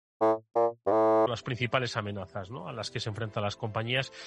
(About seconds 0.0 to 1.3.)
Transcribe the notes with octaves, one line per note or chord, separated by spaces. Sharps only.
A2
A#2
G2
A2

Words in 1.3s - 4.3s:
las principales amenazas, ¿no? A las que se enfrentan las compañías.